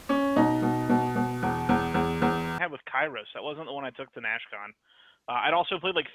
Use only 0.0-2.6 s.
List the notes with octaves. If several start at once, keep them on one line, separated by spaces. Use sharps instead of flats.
C#4
B2 D#4
B2
B2
B2
E2
E2
E2
E2